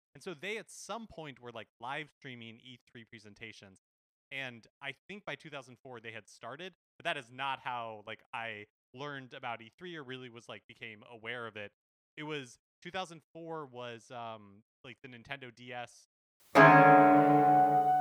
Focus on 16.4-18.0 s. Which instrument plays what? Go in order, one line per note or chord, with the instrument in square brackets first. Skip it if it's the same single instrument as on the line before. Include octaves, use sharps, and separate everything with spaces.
[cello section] D3 [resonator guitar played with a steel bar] D#3 G#3 C#4 [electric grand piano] C#5 E5 C6 [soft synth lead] F#5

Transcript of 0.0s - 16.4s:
And so they at some point were like live streaming E3 presentations. And I think by 2004 they had started, but that is not how like I learned about E3 or really was like became aware of it. It was 2004 was um like the Nintendo DS